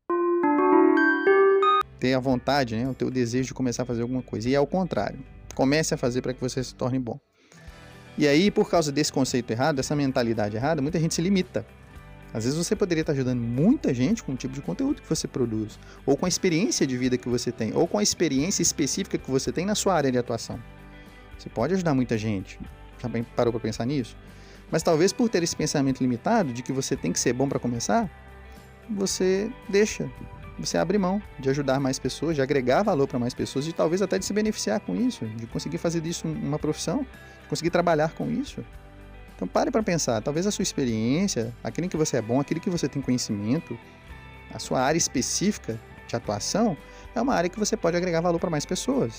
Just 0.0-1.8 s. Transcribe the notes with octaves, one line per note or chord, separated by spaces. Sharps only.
F4
D4
F#4
E4
G6
G4
D#6